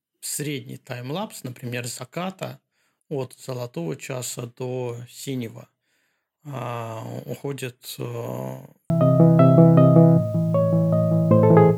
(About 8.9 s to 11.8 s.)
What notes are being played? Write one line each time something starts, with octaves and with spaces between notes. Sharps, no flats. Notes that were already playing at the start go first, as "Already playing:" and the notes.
Already playing: C3 E3 E5
C3 D#5
E3
C3 E5
E3
C3 D#5
E3
A2
E3
A2 C#5
E3
A2 D#5
E3
A2 C5
A4
E3
G#4